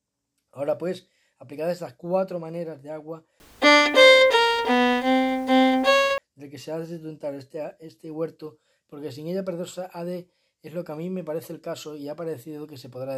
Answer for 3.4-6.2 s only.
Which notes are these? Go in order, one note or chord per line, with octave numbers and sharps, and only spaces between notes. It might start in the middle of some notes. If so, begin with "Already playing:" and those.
D4
C5
A#4
B3
C4
C4
C#5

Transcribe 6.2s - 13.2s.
de que se ha de sustentar este, este huerto, porque sin ella perdosa ha de, es lo que a mí me parece el caso y ha parecido que se podrá